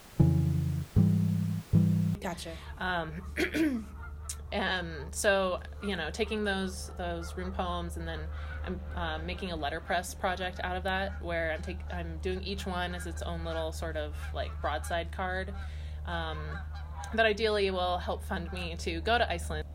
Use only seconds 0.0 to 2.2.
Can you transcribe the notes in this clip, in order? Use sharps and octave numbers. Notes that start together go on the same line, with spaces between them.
F2 C#3 E3
G#2 E3 G3
G#2 E3 G3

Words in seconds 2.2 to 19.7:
Gotcha. Um, and so you know, taking those those rune poems and then I'm uh, making a letterpress project out of that, where I'm take I'm doing each one as its own little sort of like broadside card. Um, that ideally will help fund me to go to Iceland.